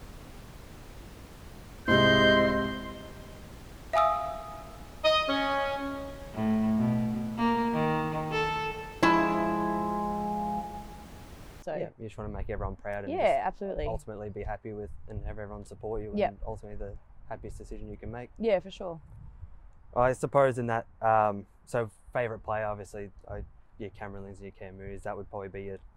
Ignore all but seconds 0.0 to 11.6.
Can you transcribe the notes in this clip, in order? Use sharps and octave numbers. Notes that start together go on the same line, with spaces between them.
C2 G#2 C3 E4 C5 D#5 C6 G6
E5 F5 G#5 D#6 E6
D#5
C#4
A2
B2
A#3
D#3
A4
F3 G#3 E4 A5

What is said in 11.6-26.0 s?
So yeah, yeah, you just want to make everyone proud and absolutely. ultimately be happy with and have everyone support you and Yeah. ultimately the happiest decision you can make. Yeah, for sure. I suppose in that, um, so favourite player, obviously, I, yeah, Cameron Lindsay, your Cam Mooney's, that would probably be your,